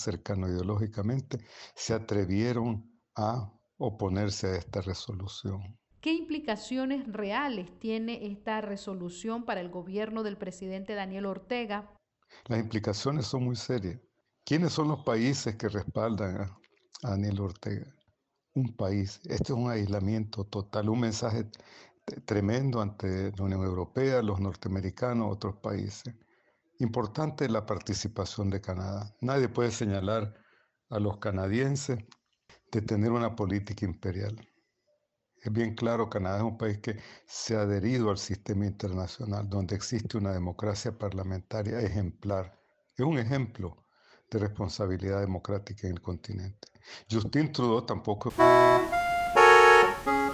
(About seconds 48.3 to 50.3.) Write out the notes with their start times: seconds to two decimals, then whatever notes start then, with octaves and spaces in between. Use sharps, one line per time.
48.39 B2 E4 F#4
48.92 F5
49.36 F#4 A4 A#4 C#5 G#5 A#5
50.06 C#4 G#4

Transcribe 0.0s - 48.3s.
cercanos ideológicamente, se atrevieron a oponerse a esta resolución. ¿Qué implicaciones reales tiene esta resolución para el gobierno del presidente Daniel Ortega? Las implicaciones son muy serias. ¿Quiénes son los países que respaldan a, Daniel Ortega? Un país. Este es un aislamiento total, un mensaje tremendo ante la Unión Europea, los norteamericanos, otros países. Importante la participación de Canadá. Nadie puede señalar a los canadienses de tener una política imperial. Es bien claro, Canadá es un país que se ha adherido al sistema internacional, donde existe una democracia parlamentaria ejemplar. Es un ejemplo de responsabilidad democrática en el continente. Justin Trudeau tampoco